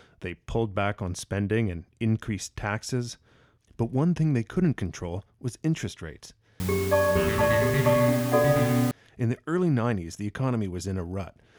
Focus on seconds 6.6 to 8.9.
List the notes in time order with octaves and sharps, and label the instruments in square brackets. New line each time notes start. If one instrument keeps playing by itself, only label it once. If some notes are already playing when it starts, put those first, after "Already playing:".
Already playing: [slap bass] F#2
[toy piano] G4
D5 A5 C#6
[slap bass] E2 [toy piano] G4
[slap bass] A2
[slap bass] A2 [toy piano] D5 A5 C#6
[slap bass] A2
[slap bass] B2 [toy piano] G4
[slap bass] C#3
[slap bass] B2 [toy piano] D5 A5 C#6
[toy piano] C#4
F#4 A4 D5 F#5
[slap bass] C#3
[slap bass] B2 [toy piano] C#4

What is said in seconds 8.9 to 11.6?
In the early 90s, the economy was in a rut.